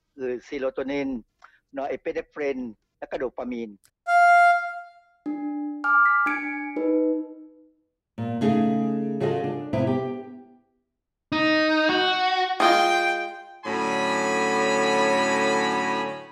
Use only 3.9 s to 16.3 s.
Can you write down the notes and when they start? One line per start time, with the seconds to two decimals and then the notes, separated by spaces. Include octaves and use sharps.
4.08 F5
5.26 D4
5.84 G#5 D6 F6
6.06 B6
6.26 D4 G#5 G#6 C#7 D7
6.76 D#4 B4
8.18 A#2
8.41 C#3 A3 D#4 G#4
9.20 C#3 F4 F#4 G#4 A4 D#5
9.44 D4
9.73 C3 B3 E4
9.87 G4
11.32 D#4
11.89 F#4
12.60 G#3 F4 G#4 G5
13.65 A2 D3 F#3 C#4 G#5 B5